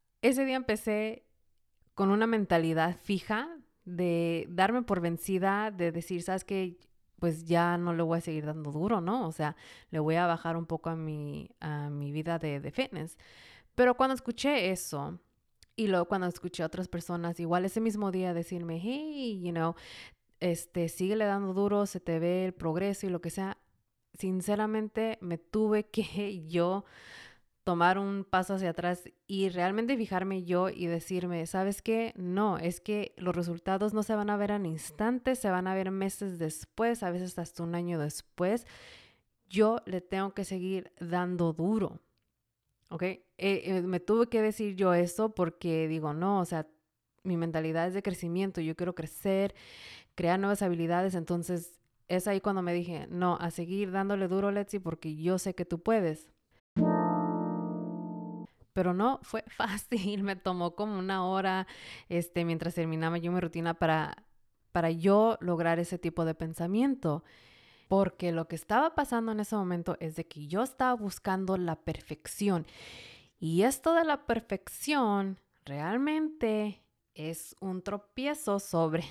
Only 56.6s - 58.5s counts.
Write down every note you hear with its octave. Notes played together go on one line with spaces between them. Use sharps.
F3 A3 A#3 D4 D#4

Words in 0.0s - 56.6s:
ese día empecé con una mentalidad fija de darme por vencida, de decir, ¿sabes qué? Pues ya no le voy a seguir dando duro, ¿no? O sea, le voy a bajar un poco a mi, a mi vida de, de fitness. Pero cuando escuché eso, y luego cuando escuché a otras personas, igual ese mismo día decirme, hey, you know, este, síguele dando duro, se te ve el progreso y lo que sea, sinceramente me tuve que yo tomar un paso hacia atrás y realmente fijarme yo y decirme, ¿sabes qué? No, es que los resultados no se van a ver en instantes, se van a ver meses después, a veces hasta un año después. Yo le tengo que seguir dando duro. ¿Ok? Eh, eh, me tuve que decir yo eso porque digo, no, o sea, mi mentalidad es de crecimiento, yo quiero crecer, crear nuevas habilidades, entonces es ahí cuando me dije, no, a seguir dándole duro, Letsy, porque yo sé que tú puedes.